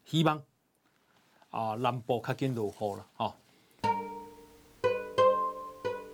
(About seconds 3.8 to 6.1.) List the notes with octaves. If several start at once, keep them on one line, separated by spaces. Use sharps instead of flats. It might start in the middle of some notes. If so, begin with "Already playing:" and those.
A#4
B4
C5
B4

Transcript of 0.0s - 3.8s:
希望啊，南部较紧落雨了哈。